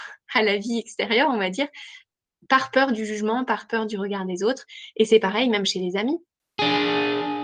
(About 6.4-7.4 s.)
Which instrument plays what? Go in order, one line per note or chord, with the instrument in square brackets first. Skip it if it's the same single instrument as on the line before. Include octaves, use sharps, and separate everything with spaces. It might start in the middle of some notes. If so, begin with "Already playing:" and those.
[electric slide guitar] D4 G#4